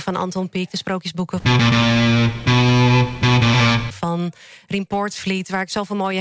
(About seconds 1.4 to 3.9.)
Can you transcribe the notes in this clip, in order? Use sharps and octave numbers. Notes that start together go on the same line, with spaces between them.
B2
A#2
A#2
B2
B2
A#2
B2
A#2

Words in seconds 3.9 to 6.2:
van Rien Poortvliet... waar ik zoveel mooie